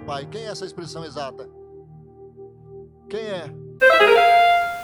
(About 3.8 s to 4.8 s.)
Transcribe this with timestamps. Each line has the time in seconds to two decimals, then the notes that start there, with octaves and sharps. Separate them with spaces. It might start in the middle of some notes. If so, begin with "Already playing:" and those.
3.82 C5
3.90 E5
3.99 G#4
4.07 A#4
4.16 F5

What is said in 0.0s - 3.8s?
Pai. Quem é essa expressão exata? Quem é